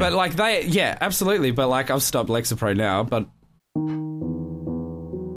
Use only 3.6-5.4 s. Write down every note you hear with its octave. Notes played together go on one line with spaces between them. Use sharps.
D#3
E2
E2
F#3